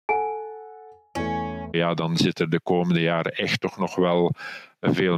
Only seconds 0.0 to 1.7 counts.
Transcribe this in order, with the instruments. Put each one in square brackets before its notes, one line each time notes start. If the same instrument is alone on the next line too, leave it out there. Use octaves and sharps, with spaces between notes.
[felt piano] A4 F#5 [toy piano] G#5
[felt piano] E2 A3 [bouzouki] C#4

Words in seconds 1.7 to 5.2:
ja, dan zit er de komende jaren echt toch nog wel veel